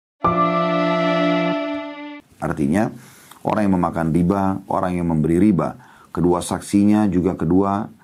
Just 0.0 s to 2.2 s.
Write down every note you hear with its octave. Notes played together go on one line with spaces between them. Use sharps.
F3 D4 E5 D6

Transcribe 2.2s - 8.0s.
Artinya, orang yang memakan riba, orang yang memberi riba, kedua saksinya juga kedua